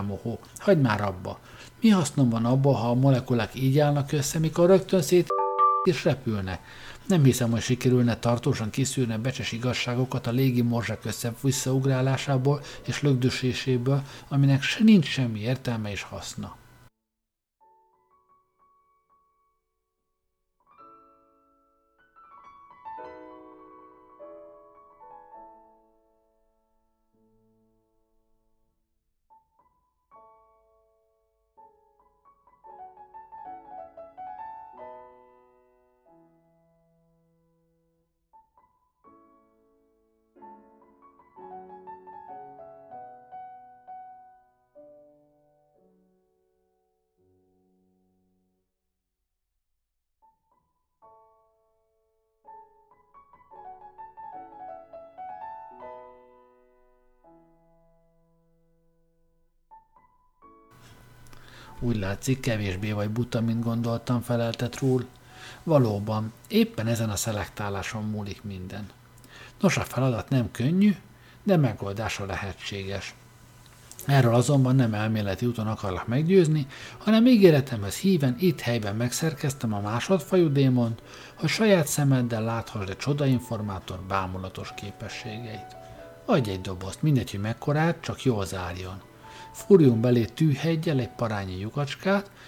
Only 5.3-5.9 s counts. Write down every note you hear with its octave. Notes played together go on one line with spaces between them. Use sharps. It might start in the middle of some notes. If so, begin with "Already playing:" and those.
Already playing: G4 B4 D5 D6
A5
D6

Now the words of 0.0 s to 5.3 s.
Mohó. Hagyd már abba. Mi hasznom van abba, ha a molekulák így állnak össze, mikor rögtön szét